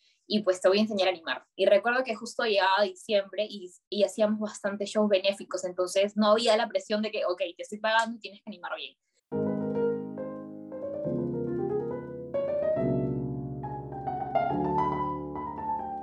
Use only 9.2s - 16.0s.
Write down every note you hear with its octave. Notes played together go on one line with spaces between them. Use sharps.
G#2 D#3 G#3 C4 A#4
B4
A#4
A#4
C5
C5
C#5
D5
E2 C#3 F3 G#3 B3 C5
B4
A#4
F4
G4
G#4
A#4
B4
C#5
D5
D#5
C#2 B2 F#3 A#3 D4 E5
G#5
G5
F#5
F#5
F5
D2 D3 F#3 G#5
A5
B5
B5
B5
A#5
A5
G#5
G5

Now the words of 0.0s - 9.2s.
y pues te voy a enseñar a animar. Y recuerdo que justo llegaba diciembre y, y hacíamos bastante shows benéficos, entonces no había la presión de que, ok, te estoy pagando y tienes que animar bien.